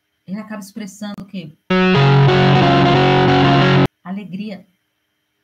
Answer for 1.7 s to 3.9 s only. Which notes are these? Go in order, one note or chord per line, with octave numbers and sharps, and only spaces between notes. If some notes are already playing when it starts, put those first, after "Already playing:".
Already playing: F#3
C#3 G#4
F#3 F#4
F#4
C#3 F4
F4
F#3 F#4
C#3 F#4
F4
F#3 C#4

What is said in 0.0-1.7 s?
ele acaba expressando o quê?